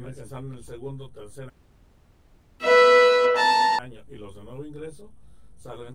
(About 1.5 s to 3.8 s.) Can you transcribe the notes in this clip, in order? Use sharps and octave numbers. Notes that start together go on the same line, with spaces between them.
B4 E5
A5 A#5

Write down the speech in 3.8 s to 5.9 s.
año y los de nuevo ingreso salgan